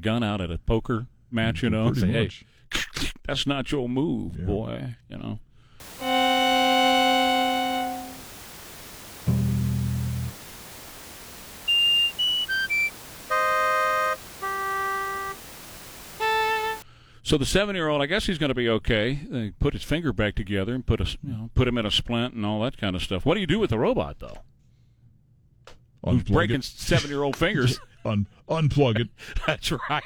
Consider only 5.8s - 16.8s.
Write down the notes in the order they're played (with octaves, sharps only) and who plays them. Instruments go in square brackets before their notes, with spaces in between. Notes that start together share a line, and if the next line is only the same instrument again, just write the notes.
[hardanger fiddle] C4 F#5
[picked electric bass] E2 B2 G3
[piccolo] F7
F#7
G6
D7
[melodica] C5 D#5
G4
[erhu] A4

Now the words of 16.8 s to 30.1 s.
So the seven-year-old, I guess he's going to be okay. They put his finger back together and put a, you know, put him in a splint and all that kind of stuff. What do you do with the robot though? Unplug Who's breaking it. seven-year-old fingers? Un- unplug it. That's right.